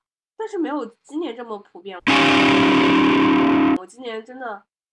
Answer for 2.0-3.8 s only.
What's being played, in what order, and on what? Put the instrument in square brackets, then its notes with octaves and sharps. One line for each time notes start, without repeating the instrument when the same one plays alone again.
[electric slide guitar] C#4 D#4 F4 G4 G#5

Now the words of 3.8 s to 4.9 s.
我今年真的。